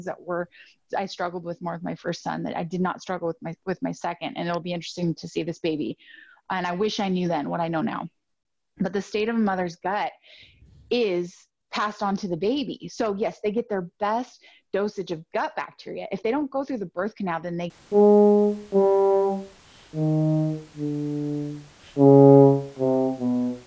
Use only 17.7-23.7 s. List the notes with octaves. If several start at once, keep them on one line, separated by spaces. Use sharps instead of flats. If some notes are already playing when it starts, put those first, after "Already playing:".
G#3
G3
D#3
D3
C#3
C3
B2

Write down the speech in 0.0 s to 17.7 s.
that were i struggled with more with my first son that i did not struggle with my with my second and it'll be interesting to see this baby. And i wish i knew then what i know now. But the state of a mother's gut is passed on to the baby. So, yes, they get their best dosage of gut bacteria. If they don't go through the birth canal, then they